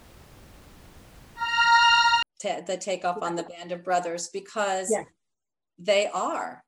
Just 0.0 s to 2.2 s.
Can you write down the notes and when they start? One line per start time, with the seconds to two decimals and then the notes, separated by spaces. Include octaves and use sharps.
1.35 A#5 F6